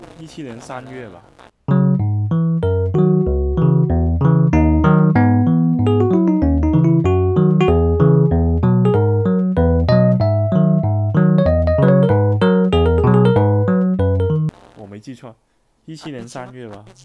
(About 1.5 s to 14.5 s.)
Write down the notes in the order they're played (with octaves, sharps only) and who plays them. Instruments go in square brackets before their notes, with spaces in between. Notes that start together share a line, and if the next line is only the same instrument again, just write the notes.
[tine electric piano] C#3 F#3
G#2
E3
F#2 A#4
D#3 F#3 F#4
C#2
C#3 E3
E2
C#3 E3
D#2 D#4
D#3 F#3
G#2 B3
E3
G#2
G#4
F#4
F#3 E4
D#4
D#2 C#4
D#4
C#3 E3
E4
F#2 F#4
D#3 F#3
F#4
E2 G#4
C#3 E3
E2
B2 F#3
G#4
G#2 A#4
F#3
E2 B4
B2 F#3 D#5
G#2 E5
D#3 F#3
G#2
D#3 F#3
C#5
E2 D#5
D#5
C#3 F#3 B4
C#5
A#4
G#2 B4
F#3 A#4
E2 G#4
A#4
G#4
B2 F#3
G#4
A#4
G#2 B4
F#3
F#2 B4
A#4
D#3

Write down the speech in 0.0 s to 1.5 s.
一七年三月吧，